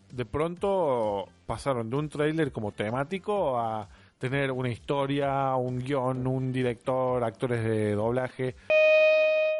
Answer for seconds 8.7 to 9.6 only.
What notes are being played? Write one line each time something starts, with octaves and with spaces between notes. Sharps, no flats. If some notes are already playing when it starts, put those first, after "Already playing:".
Already playing: D#5